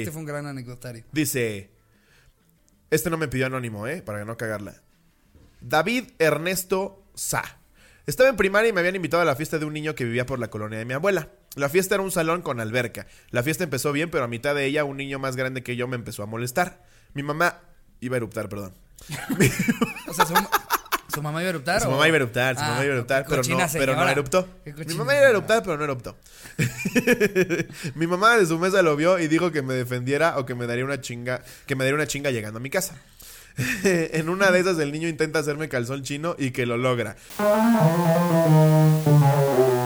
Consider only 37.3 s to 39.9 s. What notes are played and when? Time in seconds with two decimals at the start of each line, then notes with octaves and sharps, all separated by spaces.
37.39 G#3
37.54 A3
37.64 A#3
37.74 A3
37.80 D#3
37.84 E3
37.94 F3
38.05 E3
38.15 F3
38.30 E3
38.45 D#3
39.06 D3
39.21 C#3
39.31 D3
39.36 C#3
39.47 C#3
39.53 B2
39.57 C3
39.67 B2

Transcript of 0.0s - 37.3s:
Este fue un gran anecdotario. Dice. Este no me pidió anónimo, ¿eh? Para no cagarla. David Ernesto Sa. Estaba en primaria y me habían invitado a la fiesta de un niño que vivía por la colonia de mi abuela. La fiesta era un salón con alberca. La fiesta empezó bien, pero a mitad de ella un niño más grande que yo me empezó a molestar. Mi mamá iba a eruptar, perdón. O sea, su, su mamá iba a eruptar. Su mamá iba a eruptar, su Ah, mamá iba a eruptar, pero no, pero no eruptó. Mi mamá iba a eruptar, pero no eruptó. Mi mamá de su mesa lo vio y dijo que me defendiera o que me daría una chinga, que me daría una chinga llegando a mi casa. en una de esas el niño intenta hacerme calzón chino y que lo logra.